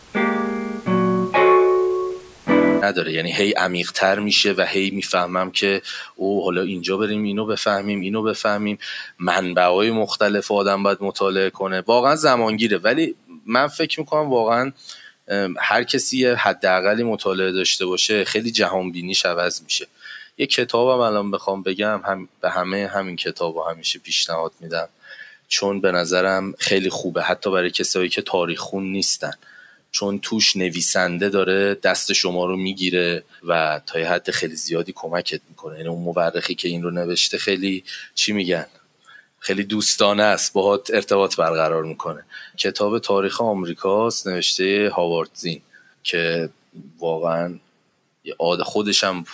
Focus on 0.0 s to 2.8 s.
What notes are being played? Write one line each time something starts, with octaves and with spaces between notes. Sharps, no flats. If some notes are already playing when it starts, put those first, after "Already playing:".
G#3 A#3 G4
A#2 F#3
F#4 A4 C5 C#5 D#5 G#5
E2 G#2 B3 D4 E4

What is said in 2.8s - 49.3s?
نداره. یعنی هی عمیقتر میشه و هی می‌فهمم که او حالا اینجا بریم اینو بفهمیم اینو بفهمیم. منبع های مختلف آدم باید مطالعه کنه. واقعا زمانگیره. ولی من فکر می‌کنم واقعا هر کسی حداقلی مطالعه داشته باشه خیلی جهان بینیش عوض میشه. یه کتابم الان بخوام بگم هم به همه همین کتاب همیشه پیشنهاد میدم. چون به نظرم خیلی خوبه حتی برای کسایی که تاریخ خون نیستن. چون توش نویسنده داره دست شما رو می‌گیره و تا یه حد خیلی زیادی کمکت می‌کنه. یعنی اون مورخی که این رو نوشته خیلی چی میگن؟ خیلی دوستانه است باهات ارتباط برقرار می‌کنه. کتاب تاریخ آمریکاست نوشته هاوارد زین که واقعا خودش هم